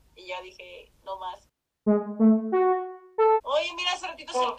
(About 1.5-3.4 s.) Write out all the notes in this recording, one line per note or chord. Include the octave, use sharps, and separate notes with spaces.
G#3
A3
F#4
A4